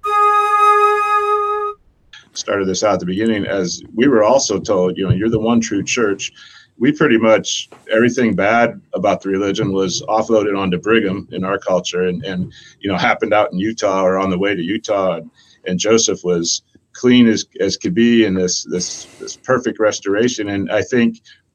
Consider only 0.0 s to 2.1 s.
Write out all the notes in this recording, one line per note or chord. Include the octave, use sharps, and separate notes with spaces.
G#4 D#6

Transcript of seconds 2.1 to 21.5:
started this out at the beginning as we were also told you know you're the one true church we pretty much everything bad about the religion was offloaded onto Brigham in our culture, and and you know happened out in Utah or on the way to Utah, and, and Joseph was clean as as could be in this this this perfect restoration, and I think.